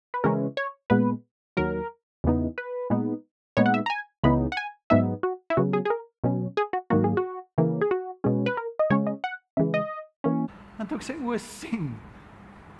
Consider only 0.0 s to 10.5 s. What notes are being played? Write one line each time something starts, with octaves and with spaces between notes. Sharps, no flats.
B4
C#3 E3 G#3 C#4 A#4
C#5
A#2 G#3 B3 B4
D#2 D#3 F#3 A#4
E2 C#3 E3 B3 D#4
B4
A#2 G#3 B3 D#4
A#2 G#3 B3 D#4 C#5
F#5
E5
A#5
G#5
C#2 C#3 E3 B3 D#4 B5
F#5
G#5
G#2 F#3 B3 D#4 E5
F#4
E4
C#3 F#3 B3 F#4
G#4
G#4
A#4
B2 F#3 C#4
G#4
F#4
G#2 D#3 F#3 A#3 F#4
G#4
F#4
C#3 E3 A#3
G#4
F#4
B2 G#3 C#4
B4
A#4
D#5
C#3 G#3 C#4 C#5
D#5
F#5
C#3 E3 G#3 E5
D#5
E3 A#3 C#4